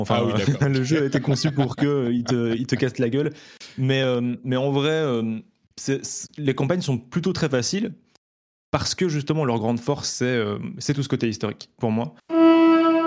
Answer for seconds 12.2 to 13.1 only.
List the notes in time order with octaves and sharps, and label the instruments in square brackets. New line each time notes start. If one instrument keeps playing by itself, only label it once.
[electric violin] E4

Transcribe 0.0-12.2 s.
Enfin, ah le jeu a été conçu pour que il te il te casse la gueule. Mais mais en vrai, les campagnes sont plutôt très faciles parce que justement leur grande force c'est euh, c'est tout ce côté historique pour moi.